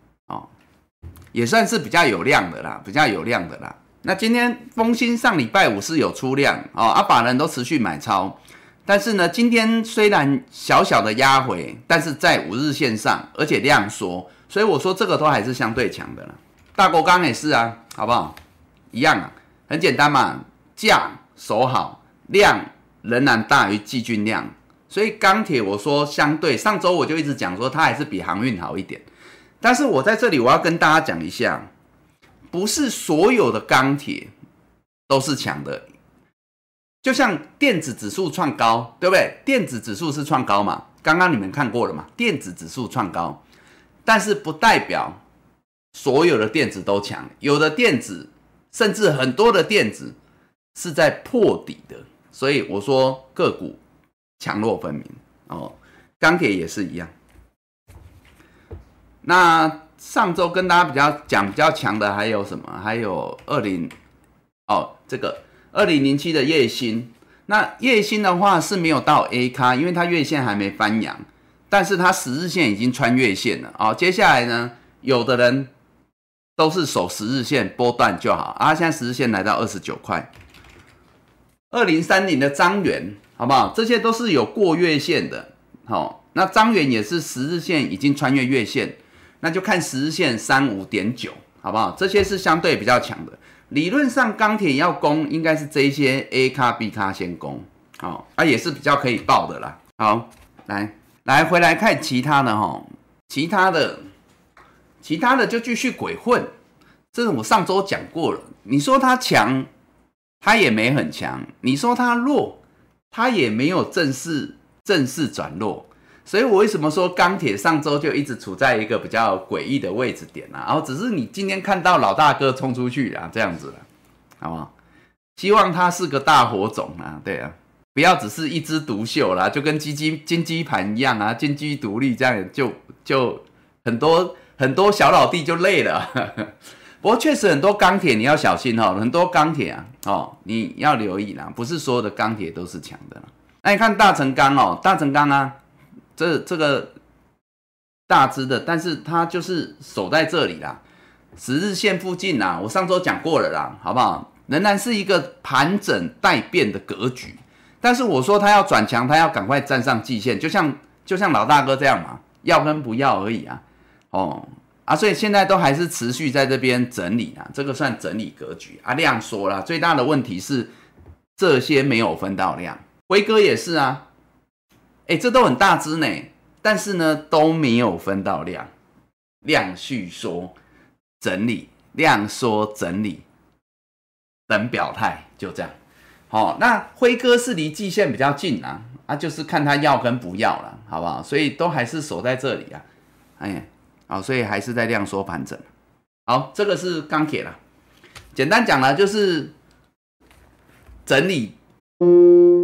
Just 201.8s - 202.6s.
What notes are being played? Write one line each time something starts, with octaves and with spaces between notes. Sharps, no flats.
F3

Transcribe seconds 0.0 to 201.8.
哦，也算是比较有量的啦，比较有量的啦。那今天丰兴上礼拜五是有出量，哦，啊，法人都持续买超，但是呢，今天虽然小小的压回，但是在五日线上，而且量缩，所以我说这个都还是相对强的啦。大国钢也是啊，好不好？一样啊，很简单嘛，价守好，量仍然大于季均量。所以钢铁，我说相对上周我就一直讲说它还是比航运好一点，但是我在这里我要跟大家讲一下，不是所有的钢铁都是强的，就像电子指数创高，对不对？电子指数是创高嘛？刚刚你们看过了嘛？电子指数创高，但是不代表所有的电子都强，有的电子甚至很多的电子是在破底的，所以我说个股。强弱分明哦，钢铁也是一样。那上周跟大家比较讲比较强的还有什么？还有二零哦，这个二零零七的叶星。那叶星的话是没有到 A 咖，因为它月线还没翻阳，但是它十日线已经穿月线了哦。接下来呢，有的人都是守十日线波段就好啊。现在十日线来到二十九块。二零三零的张元。好不好？这些都是有过月线的，好，那张元也是十日线已经穿越月线，那就看十日线三五点九，好不好？这些是相对比较强的。理论上钢铁要攻，应该是这些 A 卡 B 卡先攻，好，啊也是比较可以报的啦。好，来来回来看其他的哈，其他的其他的就继续鬼混。这是我上周讲过了。你说它强，它也没很强；你说它弱，它也没有正式正式转弱。所以我为什么说钢铁上周就一直处在一个比较诡异的位置点呢？然后只是你今天看到老大哥冲出去啊，这样子了，好不好？希望他是个大火种啊，对啊，不要只是一枝独秀啦，就跟基金金鸡盘一样啊，金鸡独立这样就就很多很多小老弟就累了。不过确实很多钢铁你要小心哦，很多钢铁啊哦你要留意啦，不是所有的钢铁都是强的。那你看大成钢哦，大成钢啊。这这个大只的，但是它就是守在这里啦，十日线附近啦。我上周讲过了啦，好不好？仍然是一个盘整待变的格局。但是我说它要转强，它要赶快站上季线，就像就像老大哥这样嘛，要跟不要而已啊。哦啊，所以现在都还是持续在这边整理啊，这个算整理格局啊。量缩了，最大的问题是这些没有分到量，辉哥也是啊。哎，这都很大只呢，但是呢都没有分到量，量续缩整理，量缩整理，等表态就这样。好，那辉哥是离季线比较近啊，啊就是看他要跟不要了，好不好？所以都还是守在这里啊。哎呀，好，所以还是在量缩盘整。好，这个是钢铁了，简单讲呢就是整理。